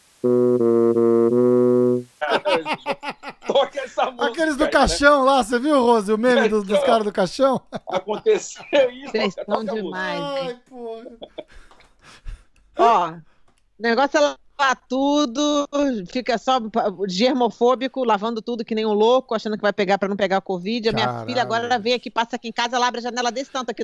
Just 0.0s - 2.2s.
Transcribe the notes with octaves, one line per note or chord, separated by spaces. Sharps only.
B2
A#2
A#2
B2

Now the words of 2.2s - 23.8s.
é, toca essa música. Aqueles do aí, caixão né? lá, você viu, Rose? O meme dos, dos caras do caixão? Aconteceu isso. Vocês estão demais. Ai, porra. Ó, o negócio é lavar tudo, fica só germofóbico, lavando tudo que nem um louco, achando que vai pegar para não pegar a Covid. A minha Caralho. filha agora vem aqui, passa aqui em casa, ela abre a janela desse tanto aqui